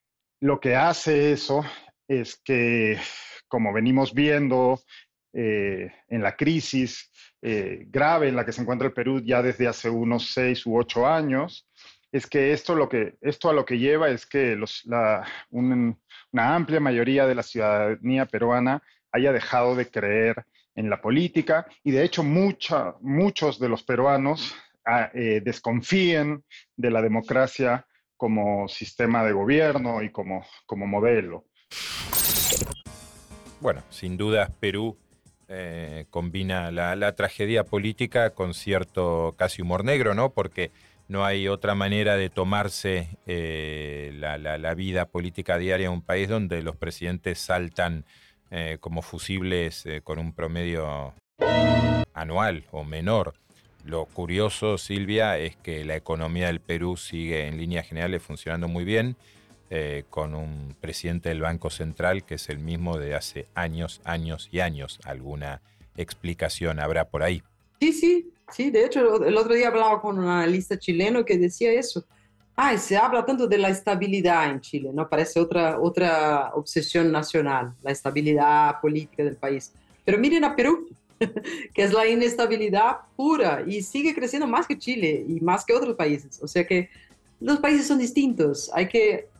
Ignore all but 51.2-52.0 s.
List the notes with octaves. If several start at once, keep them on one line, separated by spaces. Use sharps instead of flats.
E2 A#2 A#3 D#4 B4 E5